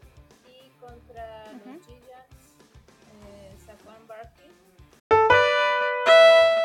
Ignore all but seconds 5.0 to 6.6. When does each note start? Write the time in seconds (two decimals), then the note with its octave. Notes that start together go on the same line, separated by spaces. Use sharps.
5.11 A4
5.30 B4 D5
6.06 E5